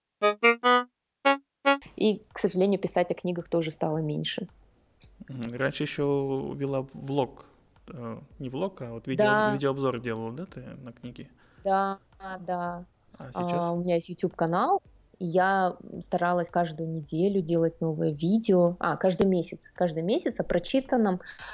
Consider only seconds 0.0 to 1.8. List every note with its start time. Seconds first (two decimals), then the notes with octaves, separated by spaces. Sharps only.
0.23 G#3
0.44 A#3
0.65 B3
1.25 C#4
1.66 C#4